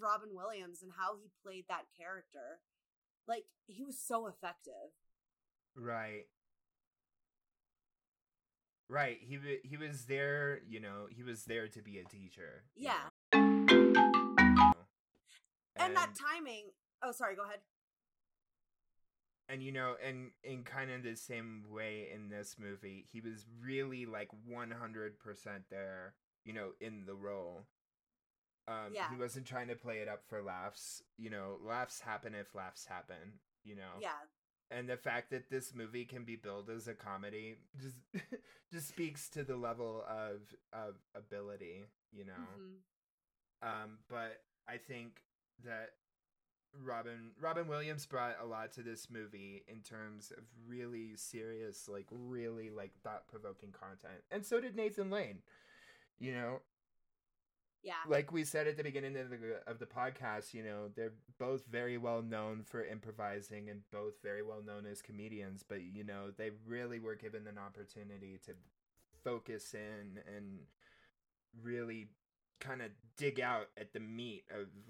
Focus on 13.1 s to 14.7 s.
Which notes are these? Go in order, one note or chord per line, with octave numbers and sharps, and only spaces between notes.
G#3 C#4 A4
A3 C4 F4 G4 B4
G#5 A5 G6
D6
D#2 G3 B3 A#6
G#5 B5 D#6